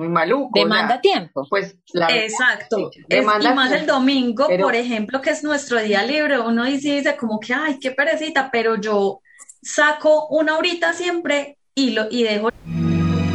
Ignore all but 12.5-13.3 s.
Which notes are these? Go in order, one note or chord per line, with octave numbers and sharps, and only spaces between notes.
F#2 E3 A#3 E4 D#6
B5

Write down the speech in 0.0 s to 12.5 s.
muy maluco. Demanda tiempo. Pues Exacto. y más el domingo, por ejemplo, que es nuestro día libre, uno dice, dice como que, ay, qué perecita, pero yo saco una horita siempre y, lo, y dejo